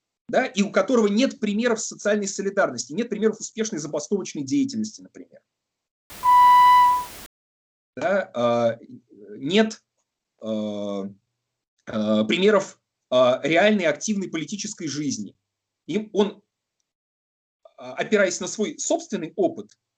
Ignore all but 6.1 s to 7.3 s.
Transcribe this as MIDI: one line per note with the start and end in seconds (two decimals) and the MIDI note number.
6.25 7.03 83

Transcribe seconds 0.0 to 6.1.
да, и у которого нет примеров социальной солидарности, нет примеров успешной забастовочной деятельности, например.